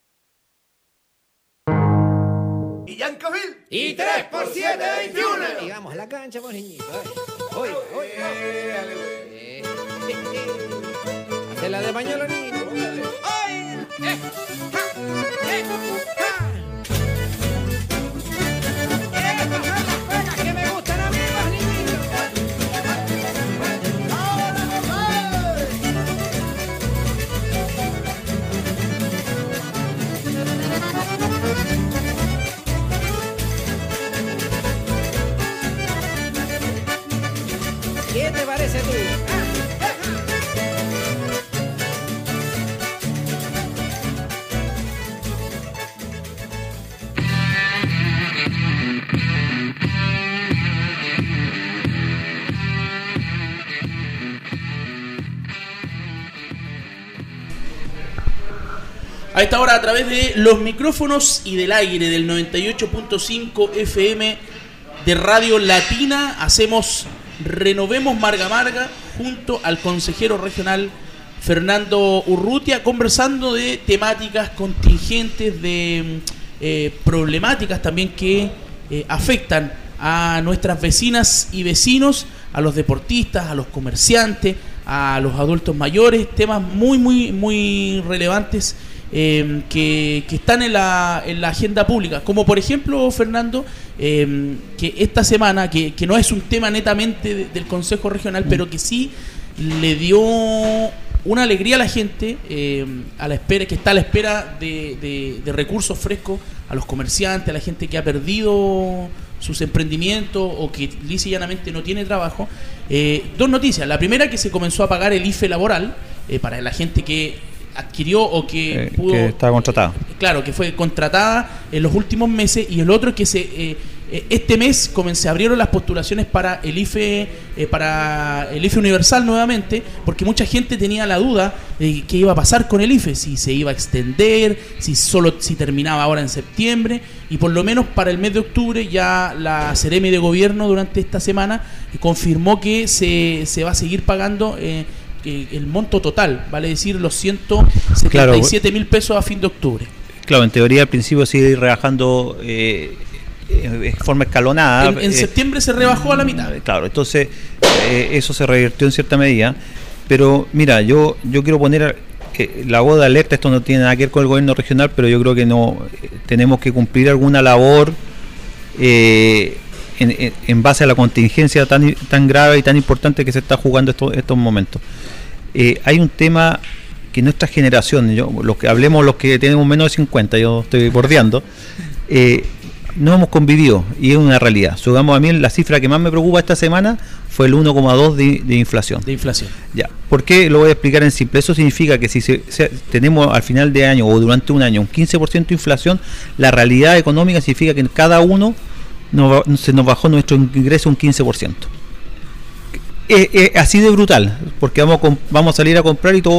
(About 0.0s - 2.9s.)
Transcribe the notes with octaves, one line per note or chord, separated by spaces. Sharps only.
G#2 D#3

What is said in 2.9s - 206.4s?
y Yancavil. Y 3 por 7, 21. Llegamos a la cancha, pues niñito. Oye, oye. Se la de pañuelo niño. ¡Ay! ¡Eh! ¡Ja! ¡Eh! ¡Ja! A esta hora, a través de los micrófonos y del aire del 98.5 FM de Radio Latina, hacemos Renovemos Marga Marga junto al consejero regional Fernando Urrutia, conversando de temáticas contingentes, de eh, problemáticas también que eh, afectan a nuestras vecinas y vecinos, a los deportistas, a los comerciantes, a los adultos mayores, temas muy, muy, muy relevantes eh, que, que están en la, en la agenda pública. Como por ejemplo, Fernando, eh, que esta semana, que, que no es un tema netamente de- del Consejo Regional, pero que sí le dio una alegría a la gente eh, a la espera que está a la espera de, de- de recursos frescos a los comerciantes, a la gente que ha perdido sus emprendimientos o que lisa y llanamente no tiene trabajo. Eh, dos noticias. La primera que se comenzó a pagar el IFE laboral eh, para la gente que adquirió o que Eh, pudo que está contratada. claro, que fue contratada en los últimos meses y el otro es que se eh, eh, este mes se abrieron las postulaciones para el IFE eh, para el IFE universal nuevamente porque mucha gente tenía la duda de qué iba a pasar con el IFE si se iba a extender si solo si terminaba ahora en septiembre y por lo menos para el mes de octubre ya la Ceremi de gobierno durante esta semana confirmó que se, se va a seguir pagando eh, eh, el monto total, vale decir los 177 mil pesos a fin de octubre. Claro, en teoría al principio se iba rebajando eh, eh, de forma escalonada. En, en eh, septiembre se rebajó a la mitad. Claro, entonces eh, eso se revirtió en cierta medida. Pero mira, yo, yo quiero poner eh, la voz de alerta, esto no tiene nada que ver con el gobierno regional, pero yo creo que no eh, tenemos que cumplir alguna labor eh, en, base a la contingencia tan, tan grave y tan importante que se está jugando estos, estos momentos. Eh, hay un tema que nuestra generación, yo, los que hablemos los que tenemos menos de 50, yo estoy bordeando, eh, no hemos convivido y es una realidad. Subamos a mí la cifra que más me preocupa esta semana fue el 1,2 de, de inflación. De inflación. Ya, ¿por qué lo voy a explicar en simple? Eso significa que si se- se- tenemos al final de año o durante un año un 15% de inflación, la realidad económica significa que en cada uno se nos bajó nuestro ingreso un 15%. Es, es así de brutal, porque vamos a, vamos a salir a comprar y todo